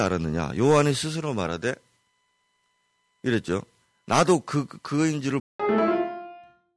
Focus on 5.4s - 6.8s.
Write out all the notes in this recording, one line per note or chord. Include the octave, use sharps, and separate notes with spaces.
G#4
A3
E4
F4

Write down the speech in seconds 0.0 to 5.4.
알았느냐? 요한이 스스로 말하되 이랬죠. 나도 그 그인 지를